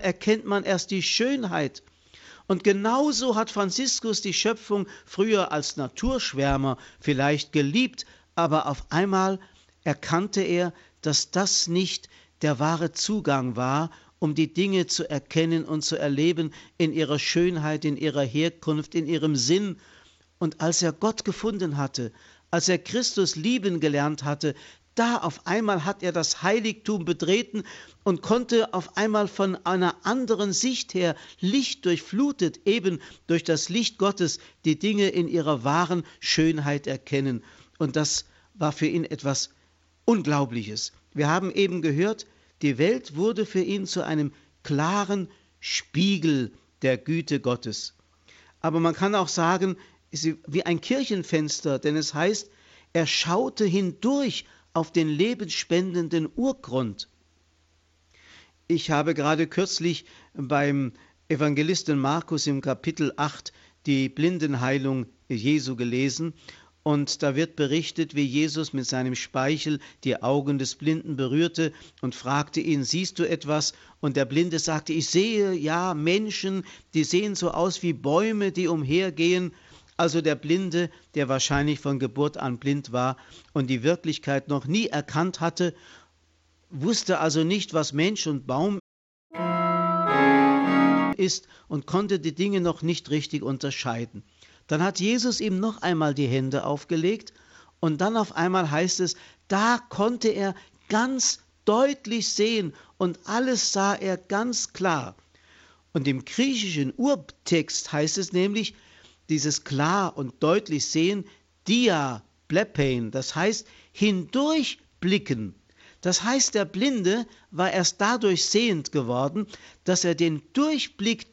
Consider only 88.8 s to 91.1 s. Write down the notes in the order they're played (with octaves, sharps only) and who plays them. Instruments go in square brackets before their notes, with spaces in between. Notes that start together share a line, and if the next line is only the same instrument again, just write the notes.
[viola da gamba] F3 [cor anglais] E4
[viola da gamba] D3 C4 C#4 [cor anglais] G#4
[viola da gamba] F#3 A#3 C#4 [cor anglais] D#4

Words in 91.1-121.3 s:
ist und konnte die Dinge noch nicht richtig unterscheiden. Dann hat Jesus ihm noch einmal die Hände aufgelegt und dann auf einmal heißt es, da konnte er ganz deutlich sehen und alles sah er ganz klar. Und im griechischen Urtext heißt es nämlich, dieses klar und deutlich sehen, dia blepein, das heißt hindurchblicken. Das heißt, der Blinde war erst dadurch sehend geworden, dass er den Durchblick